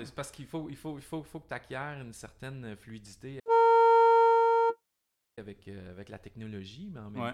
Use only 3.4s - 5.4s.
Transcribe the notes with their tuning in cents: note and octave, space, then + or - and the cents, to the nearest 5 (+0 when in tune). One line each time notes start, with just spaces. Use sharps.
A#4 -25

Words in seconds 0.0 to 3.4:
c'est parce qu'il faut, il faut, il faut, faut que tu acquières une certaine fluidité